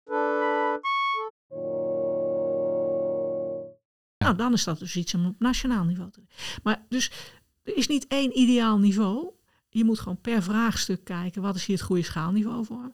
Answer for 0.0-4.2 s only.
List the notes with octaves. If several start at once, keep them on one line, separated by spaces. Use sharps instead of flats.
D4 A4 B4
B5
C#6
A4
F#2 A#2 D#3 C#5